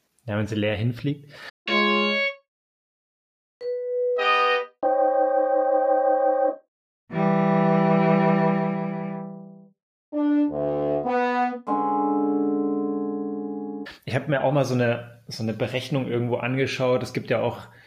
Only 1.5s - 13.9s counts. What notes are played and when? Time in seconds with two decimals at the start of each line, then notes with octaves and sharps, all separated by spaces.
1.68 G#3 F4 C#5
3.61 B4
4.18 B3 G4 D#5
4.83 D#4 C5 C#5 D#5 G5
7.11 E3 G3
10.12 D4
10.49 D2
11.05 B3
11.67 D3 G#3 C#4